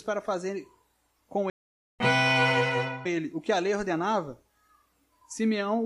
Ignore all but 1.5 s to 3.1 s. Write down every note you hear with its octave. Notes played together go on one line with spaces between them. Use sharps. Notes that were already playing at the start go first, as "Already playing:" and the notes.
C3 B4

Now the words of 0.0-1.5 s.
para fazer com